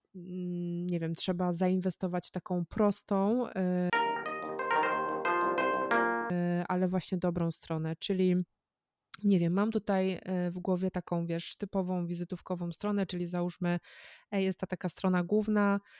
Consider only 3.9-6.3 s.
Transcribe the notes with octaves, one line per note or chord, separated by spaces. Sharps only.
D#2 A#4
D#2
D#2 D#5
D#2
D#3 C5
D#3 A#4
C5
D#2
D#2
F3 C5
C2
C2 C5
C2
A#2 A#3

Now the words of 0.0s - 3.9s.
mm, nie wiem, trzeba zainwestować w taką prostą, y,